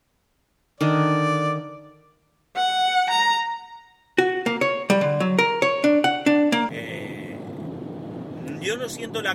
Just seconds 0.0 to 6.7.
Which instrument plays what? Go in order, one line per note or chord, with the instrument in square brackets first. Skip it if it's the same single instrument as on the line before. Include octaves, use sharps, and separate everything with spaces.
[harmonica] D3 D5 [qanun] D#3 D4
[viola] F#5
A#5
[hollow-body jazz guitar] F#4
A#3
C#5
G3
D3
F#3
A#4
C#5
D4
F#5
D4
A#3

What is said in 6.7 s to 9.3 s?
Eh, yo no siento la